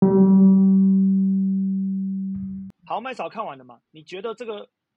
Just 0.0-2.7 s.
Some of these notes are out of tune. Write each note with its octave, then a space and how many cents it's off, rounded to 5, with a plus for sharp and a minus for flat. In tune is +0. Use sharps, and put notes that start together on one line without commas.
G3 -30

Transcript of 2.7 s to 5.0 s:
好，麦嫂看完了嘛？你觉得这个？